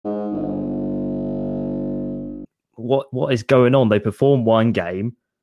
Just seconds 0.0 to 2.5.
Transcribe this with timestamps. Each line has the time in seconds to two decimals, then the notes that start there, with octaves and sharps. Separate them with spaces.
0.04 G#2
0.32 G1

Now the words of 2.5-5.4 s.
what what is going on? They perform one game,